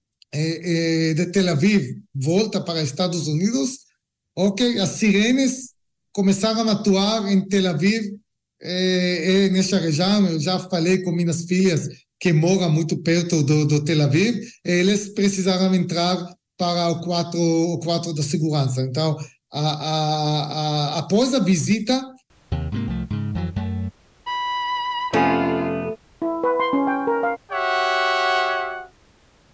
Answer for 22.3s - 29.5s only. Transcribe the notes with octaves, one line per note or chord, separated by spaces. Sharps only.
D#2 C3
G#2 C3 A#3
C2 F3 A3
G#2 C#3
F2 E3 F#3
F#2 A3
B5
F2 C3 A3 B3 C#4 F4
E4
B4
C6
C#4
G5
A#4
F5
F#4 G4 C#5 E5 F#5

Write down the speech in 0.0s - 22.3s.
de Tel Aviv, volta para Estados Unidos, ok? As sirenes começaram a atuar em Tel Aviv, nessa região. Eu já falei com minhas filhas que mora muito perto do, do Tel Aviv, eles precisaram entrar para o quadro, o da segurança. Então, a, a, a, após a visita,